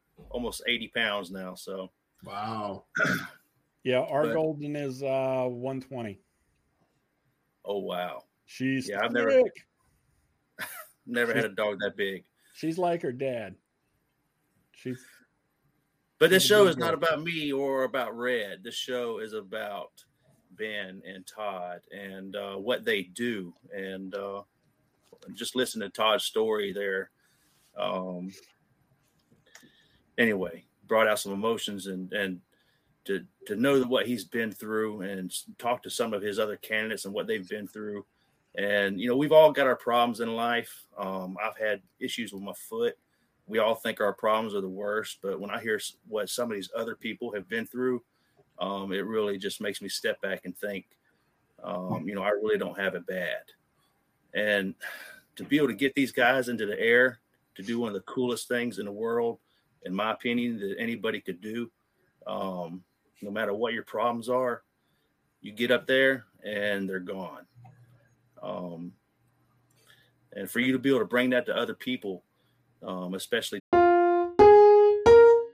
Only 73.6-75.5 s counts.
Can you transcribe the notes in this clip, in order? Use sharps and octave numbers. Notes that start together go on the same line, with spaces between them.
F4
G#4
A#4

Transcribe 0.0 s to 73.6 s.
almost 80 pounds now. So Wow. Yeah, our But- golden is uh 120. oh wow. She's Yeah, I've never-. Never had a dog that big. She's like her dad. She's But this She's show is not about me or about Red. This show is about Ben and Todd and uh, what they do. And uh, just listen to Todd's story there. Um, anyway, brought out some emotions and and to to know what he's been through and talk to some of his other candidates and what they've been through. And you know, we've all got our problems in life. Um, I've had issues with my foot we all think our problems are the worst, but when I hear what some of these other people have been through, um, it really just makes me step back and think, um, you know, I really don't have it bad. And to be able to get these guys into the air to do one of the coolest things in the world, in my opinion, that anybody could do, um, no matter what your problems are, you get up there and they're gone. Um, and for you to be able to bring that to other people um, especially